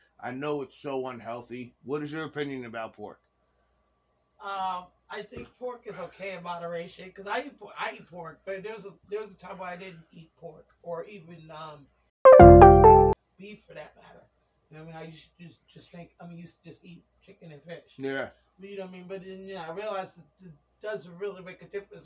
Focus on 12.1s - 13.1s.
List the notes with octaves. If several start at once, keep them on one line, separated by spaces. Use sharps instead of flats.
C5
D5
G1 F2 C3 G3 F4 F5
G4 G5
A4 A5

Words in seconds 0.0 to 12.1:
I know it's so unhealthy. What is your opinion about pork? Um, I think pork is okay in moderation because I eat I eat pork, but there was a there was a time where I didn't eat pork or even um